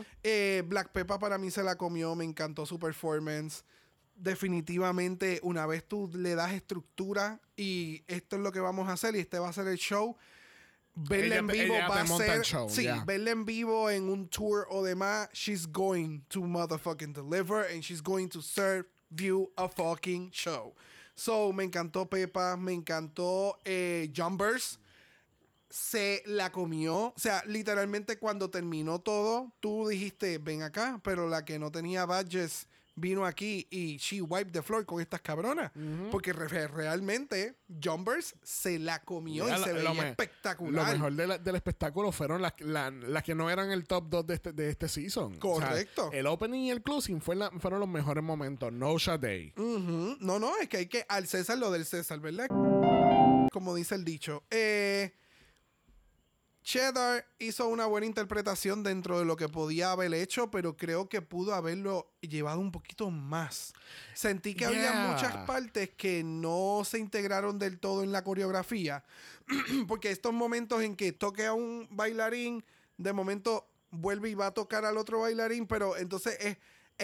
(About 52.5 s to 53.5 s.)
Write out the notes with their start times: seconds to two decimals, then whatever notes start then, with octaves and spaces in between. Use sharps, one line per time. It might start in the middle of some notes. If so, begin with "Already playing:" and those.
Already playing: C3 G3 A#3
52.63 G3
52.83 E2 F5
52.92 E5
53.01 E2 F5
53.11 G5
53.22 C3